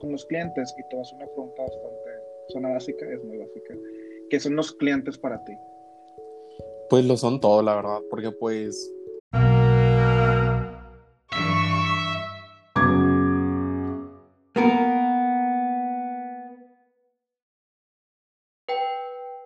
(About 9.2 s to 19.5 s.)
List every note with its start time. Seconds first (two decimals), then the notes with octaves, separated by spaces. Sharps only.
9.33 B1 B2 A#3
11.33 G2 E3 E5 C#6
12.76 F#2 C#3 B3 D6 G#6
14.56 A#3 B3 A#4
18.69 B4 G5